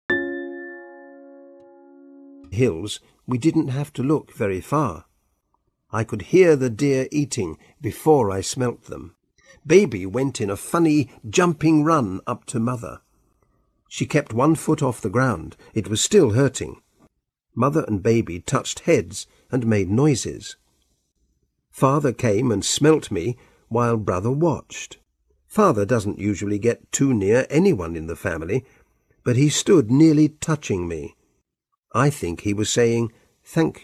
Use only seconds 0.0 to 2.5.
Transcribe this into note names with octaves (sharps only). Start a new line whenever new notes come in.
C#4 F4 A6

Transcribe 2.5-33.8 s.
hills, we didn't have to look very far. I could hear the deer eating before I smelt them. Baby went in a funny, jumping run up to mother. She kept one foot off the ground. It was still hurting. Mother and baby touched heads and made noises. Father came and smelt me while brother watched. Father doesn't usually get too near anyone in the family, but he stood nearly touching me. I think he was saying thank